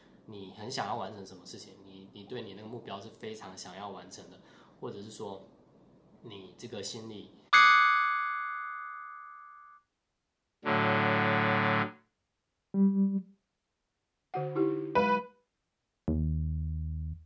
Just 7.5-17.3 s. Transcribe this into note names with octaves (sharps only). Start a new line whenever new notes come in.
D6 D#6 F#6 G#6 C7 C#7
A2 D3 F#3
G3
D3 F#4 F#5
D#4 E4 G4
F#3 G#3 B4
D#2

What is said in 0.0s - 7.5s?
你很想要完成什么事情，你你对你那个目标是非常想要完成的，或者是说你这个心里。